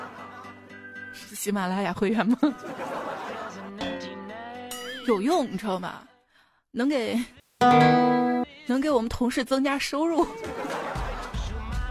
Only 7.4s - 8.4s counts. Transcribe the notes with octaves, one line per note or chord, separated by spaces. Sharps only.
B3
D#3
E4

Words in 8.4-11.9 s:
能给我们同事增加收入。